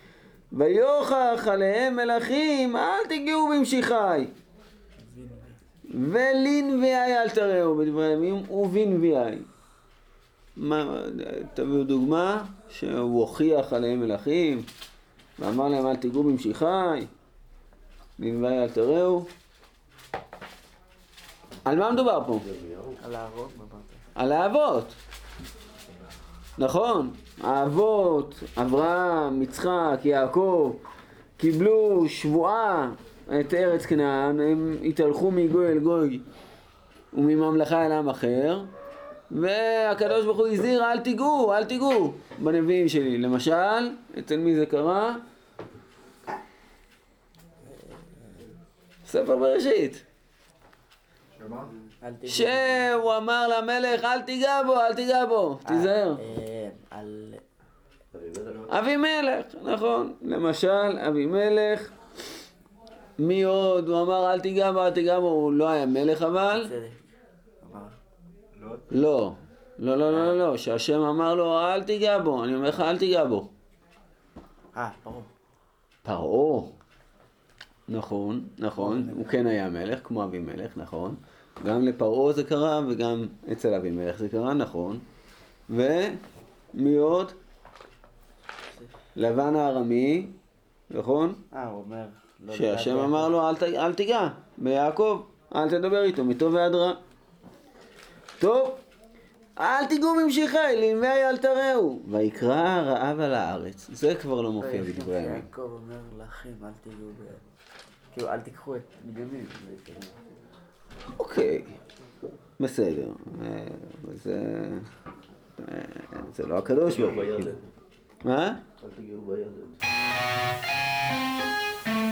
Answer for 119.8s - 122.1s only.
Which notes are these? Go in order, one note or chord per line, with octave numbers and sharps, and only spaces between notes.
B2 G#5
F#4 D#5
F5 G#5
C4
G#4 G#5
A3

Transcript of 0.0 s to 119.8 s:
ויוכח עליהם מלכים, אל תיגעו במשיחי. ולנביאי אל תראו בדברי הימים ובנביאי. תביאו דוגמה שהוא הוכיח עליהם מלכים ואמר להם אל תיגעו במשיחי ננבאי אל תראו. על מה מדובר פה? על האבות. על האבות. נכון, האבות, אברהם, יצחק, יעקב, קיבלו שבועה את ארץ כנען, הם התהלכו מגוי אל גוי ומממלכה אל עם אחר, והקדוש ברוך הוא הזהיר אל תיגעו, אל תיגעו בנביאים שלי. למשל, אצל מי זה קרה? ספר בראשית. שהוא אמר למלך אל תיגע בו, אל תיגע בו, תיזהר. אה. אבימלך, נכון. למשל, אבימלך, מי עוד? הוא אמר אל תיגע בו, אל תיגע בו, הוא לא היה מלך אבל? אמר. לא. לא, לא, לא, לא, שהשם אמר לו אל תיגע בו, אני אומר לך אל תיגע בו. אה, ברור. פרעה, נכון, נכון, הוא כן היה מלך, כמו אבימלך, נכון. גם לפרעה זה קרה וגם אצל אבימלך זה קרה, נכון. ומי עוד? לבן הארמי, נכון? אה, הוא אומר... לא שהשם לדעת אמר לו אל, ת, אל תיגע ביעקב, אל תדבר איתו, מטוב ועד רע. טוב, אל תיגעו במשיחי, לנבי אל תראו. ויקרא הרעב על הארץ. זה כבר לא מופיע בדברי הימים. יעקב אומר לכם, אל תהיו ב... כאילו, אל תיקחו את בנימין. אוקיי, בסדר. זה... זה לא הקדוש ברוך הוא. מה? אל תיגעו בילד.